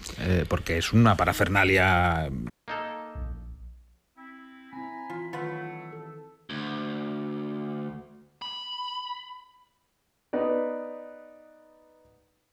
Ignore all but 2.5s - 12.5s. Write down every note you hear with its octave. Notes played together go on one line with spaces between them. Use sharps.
A#3 D#4 A4
A#1
C4 E4
C4 E4 G#5 A#5 B5
E3 F4
D#3 F#3 A3 F4 B4 F#5
A4
D2
B5
B3 D#4 B4 D5